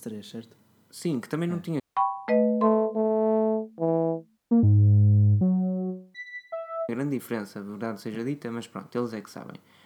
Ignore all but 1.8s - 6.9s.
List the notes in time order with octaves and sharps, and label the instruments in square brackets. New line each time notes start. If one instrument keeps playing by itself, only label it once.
[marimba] G5 B5 C#6
A3 B4 D#5
[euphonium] A3 [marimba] C6
[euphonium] A3
E3
[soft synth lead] A#3
G#2
F#3
B6
E5